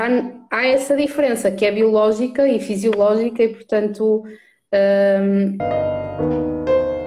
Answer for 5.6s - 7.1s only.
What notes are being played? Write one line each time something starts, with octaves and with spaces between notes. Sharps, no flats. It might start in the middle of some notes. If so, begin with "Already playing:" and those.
Already playing: G1 G2 D#3 B3 D#5 F5
D#5
D#2 D#3 B3
C5